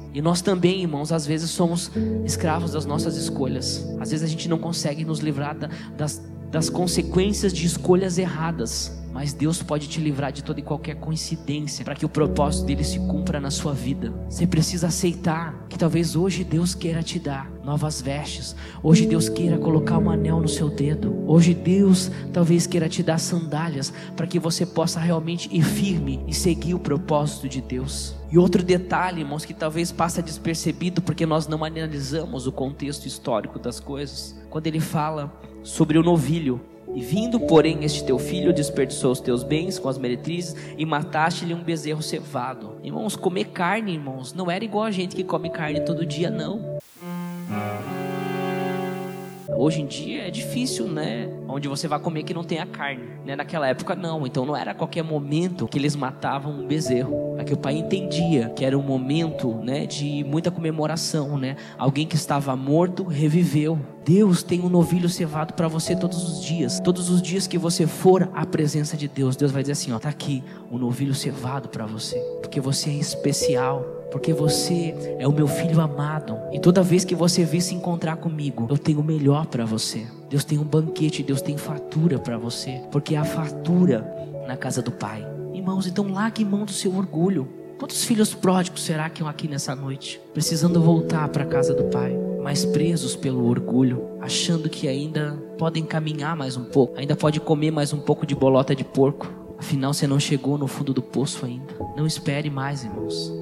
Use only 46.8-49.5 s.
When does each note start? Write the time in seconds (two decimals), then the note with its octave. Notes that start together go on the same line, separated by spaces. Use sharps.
46.98 F3
47.49 G#2 G3 G#3
47.83 C#3 F#3 G4